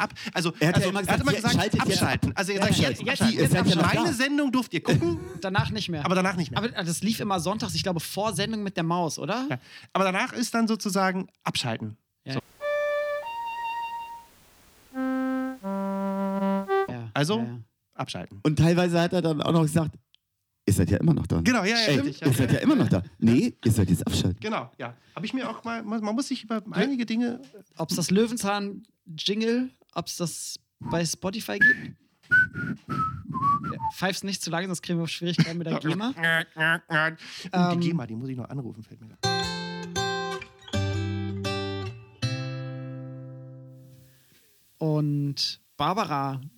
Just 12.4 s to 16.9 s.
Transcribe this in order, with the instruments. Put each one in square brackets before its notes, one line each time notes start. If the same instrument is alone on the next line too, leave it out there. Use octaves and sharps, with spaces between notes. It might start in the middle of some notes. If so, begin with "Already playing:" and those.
[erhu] D5
A#5
[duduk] C4
G3
G3
G4